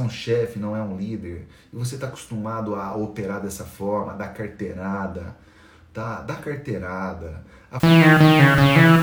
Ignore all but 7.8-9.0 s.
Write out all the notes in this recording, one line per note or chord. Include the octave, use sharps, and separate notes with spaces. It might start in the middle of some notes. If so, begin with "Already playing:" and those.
E3
D#3
D#3
C#3
C#3
E3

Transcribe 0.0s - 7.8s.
um chefe, não é um líder, e você está acostumado a operar dessa forma, dar carteirada, tá? Dar carteirada, a